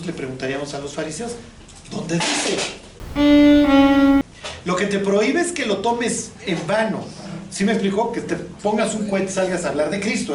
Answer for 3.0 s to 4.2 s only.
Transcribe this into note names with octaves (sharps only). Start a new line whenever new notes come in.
D4
C#4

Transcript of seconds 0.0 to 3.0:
le preguntaríamos a los fariseos, ¿dónde dice?